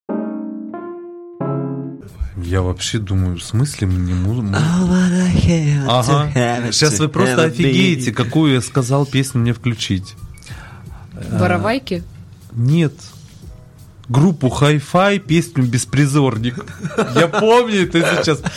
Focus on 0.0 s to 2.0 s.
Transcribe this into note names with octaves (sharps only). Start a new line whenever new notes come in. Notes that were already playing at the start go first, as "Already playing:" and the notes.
G3 A3 C#4 D#4
F4
C#3 F3 C4 C#4 E4 G#4